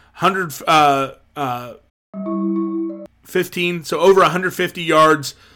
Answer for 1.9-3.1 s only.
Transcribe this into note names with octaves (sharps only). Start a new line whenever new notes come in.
G3
E4
E4
D5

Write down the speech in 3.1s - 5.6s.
15, so over 150 yards